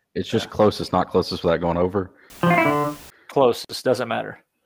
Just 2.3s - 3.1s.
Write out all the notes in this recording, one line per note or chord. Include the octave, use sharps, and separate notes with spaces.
F3
F4
E4
D3